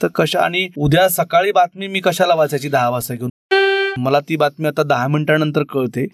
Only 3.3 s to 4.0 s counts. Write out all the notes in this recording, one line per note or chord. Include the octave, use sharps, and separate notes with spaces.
G4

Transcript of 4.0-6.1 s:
मला ती बातमी आता दहा मिनिटानंतर कळते.